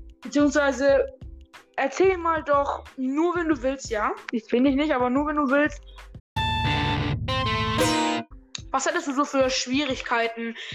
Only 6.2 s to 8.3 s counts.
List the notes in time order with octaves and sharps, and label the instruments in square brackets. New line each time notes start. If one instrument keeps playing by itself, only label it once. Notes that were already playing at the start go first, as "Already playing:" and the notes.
[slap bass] D#1 G#1 D#2 [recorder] A5
[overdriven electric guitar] C#2 D3
[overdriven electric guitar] C4 [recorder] C6
[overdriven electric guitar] A3
[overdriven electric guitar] A#3 F4 [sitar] D#4 B4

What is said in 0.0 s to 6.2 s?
Beziehungsweise erzähl mal doch, nur wenn du willst, ja. Ich finde ich nicht, aber nur wenn du willst.